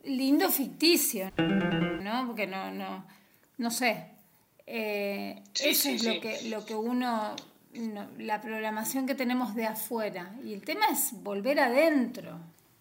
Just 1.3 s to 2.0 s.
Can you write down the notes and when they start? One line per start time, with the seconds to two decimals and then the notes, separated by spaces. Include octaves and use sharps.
1.39 E3
1.49 G3
1.61 F3
1.72 E3
1.81 F3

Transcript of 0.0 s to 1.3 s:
lindo ficticio,